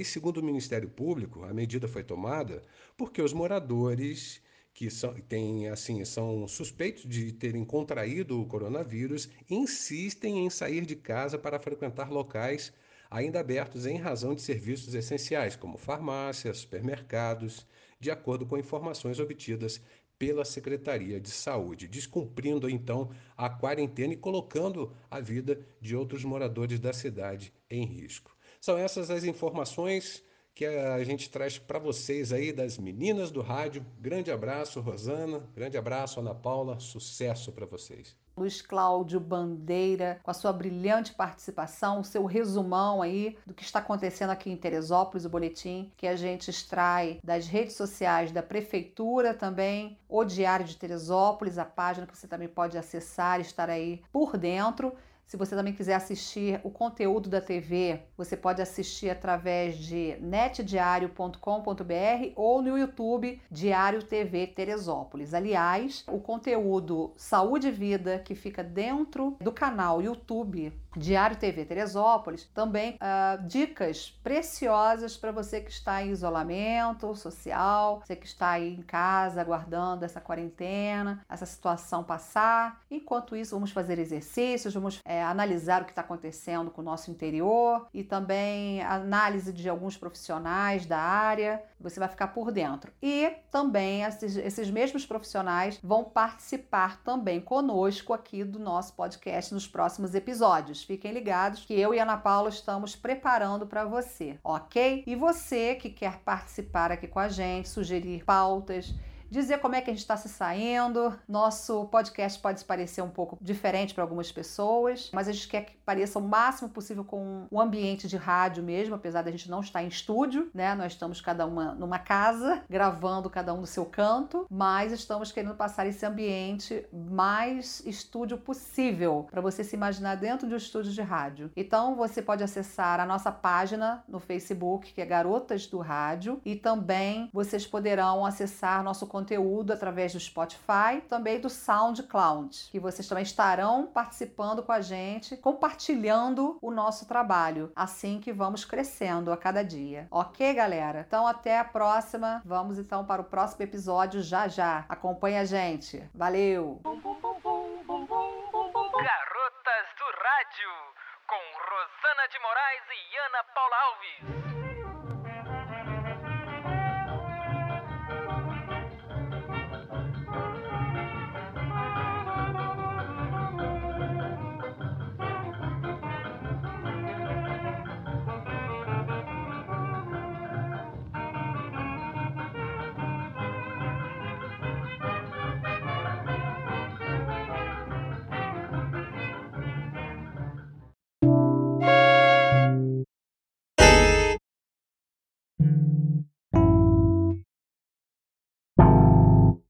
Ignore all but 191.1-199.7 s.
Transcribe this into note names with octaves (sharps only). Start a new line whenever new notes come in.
C3 D4 E4
C#5 F5
C3
G1 D#2 D#4 G#4 A4 B4
D3 E3
A1 F#2 E4
G#1 C3 F3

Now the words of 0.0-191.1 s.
segundo o Ministério Público, a medida foi tomada porque os moradores que são, assim, são suspeitos de terem contraído o coronavírus insistem em sair de casa para frequentar locais ainda abertos em razão de serviços essenciais, como farmácias, supermercados, de acordo com informações obtidas pela Secretaria de Saúde, descumprindo então a quarentena e colocando a vida de outros moradores da cidade em risco. São essas as informações que a gente traz para vocês aí das meninas do rádio. Grande abraço, Rosana. Grande abraço, Ana Paula. Sucesso para vocês. Luiz Cláudio Bandeira, com a sua brilhante participação, o seu resumão aí do que está acontecendo aqui em Teresópolis, o boletim que a gente extrai das redes sociais da Prefeitura também, o Diário de Teresópolis, a página que você também pode acessar e estar aí por dentro. Se você também quiser assistir o conteúdo da TV, você pode assistir através de netdiario.com.br ou no YouTube Diário TV Teresópolis. Aliás, o conteúdo Saúde e Vida que fica dentro do canal YouTube Diário TV Teresópolis, também uh, dicas preciosas para você que está em isolamento social, você que está aí em casa aguardando essa quarentena, essa situação passar. Enquanto isso, vamos fazer exercícios, vamos é, analisar o que está acontecendo com o nosso interior e também análise de alguns profissionais da área. Você vai ficar por dentro. E também esses, esses mesmos profissionais vão participar também conosco aqui do nosso podcast nos próximos episódios. Fiquem ligados que eu e Ana Paula estamos preparando para você, ok? E você que quer participar aqui com a gente, sugerir pautas, dizer como é que a gente está se saindo. Nosso podcast pode parecer um pouco diferente para algumas pessoas, mas a gente quer que pareça o máximo possível com o ambiente de rádio mesmo, apesar da gente não estar em estúdio, né? Nós estamos cada uma numa casa, gravando cada um do seu canto, mas estamos querendo passar esse ambiente mais estúdio possível, para você se imaginar dentro de um estúdio de rádio. Então você pode acessar a nossa página no Facebook, que é Garotas do Rádio, e também vocês poderão acessar nosso conteúdo através do Spotify, também do SoundCloud, que vocês também estarão participando com a gente, compartilhando o nosso trabalho, assim que vamos crescendo a cada dia. Ok, galera? Então até a próxima. Vamos então para o próximo episódio já já. Acompanhe a gente. Valeu! Garotas do Rádio, com Rosana de Moraes e Ana Paula Alves.